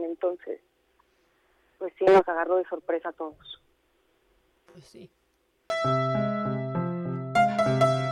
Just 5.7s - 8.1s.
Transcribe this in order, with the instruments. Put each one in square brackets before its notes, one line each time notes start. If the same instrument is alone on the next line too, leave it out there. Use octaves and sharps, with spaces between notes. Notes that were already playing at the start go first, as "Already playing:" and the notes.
Already playing: [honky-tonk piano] E5
[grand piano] C3
G#3
C3
F3
C3
[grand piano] G#3 [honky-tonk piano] F5
[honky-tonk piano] E5
[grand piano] C3
[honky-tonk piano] E5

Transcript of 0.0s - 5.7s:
Entonces, pues sí, nos agarró de sorpresa a todos. Pues sí.